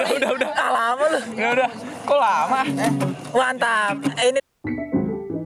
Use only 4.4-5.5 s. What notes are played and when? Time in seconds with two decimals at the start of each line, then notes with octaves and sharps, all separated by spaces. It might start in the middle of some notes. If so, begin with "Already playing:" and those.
4.64 D#2 B2 B6 C#7
4.77 D4 E5
4.92 C#2 D#3 F#3 C4
5.08 G4 A4
5.30 E3 D#4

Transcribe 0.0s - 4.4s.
Udah, udah, udah. Ah, lama lu. Udah udah kok lama Mantap. Ini